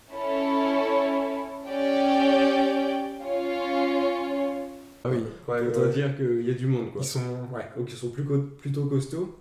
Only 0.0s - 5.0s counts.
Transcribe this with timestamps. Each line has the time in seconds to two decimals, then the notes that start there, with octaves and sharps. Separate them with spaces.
0.12 C#4 E4 A4 C#5
1.66 C#4 G4 D5 G5
3.21 C#4 F4 C#5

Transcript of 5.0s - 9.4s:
Ah oui. Ouais, Autant ouais. dire qu'il y a du monde, quoi. Ils sont. Ouais. Donc, ils sont plus co- plutôt costauds.